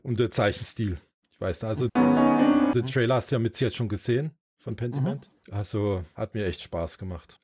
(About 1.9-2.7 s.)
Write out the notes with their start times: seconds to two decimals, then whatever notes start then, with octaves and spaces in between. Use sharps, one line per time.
1.95 G#2 D#3 F#3 B3 C#4
2.17 C#4 D#4
2.38 C4 D4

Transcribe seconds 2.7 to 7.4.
den Trailer hast du ja mit jetzt schon gesehen von Pentiment. Mhm. Also hat mir echt Spaß gemacht.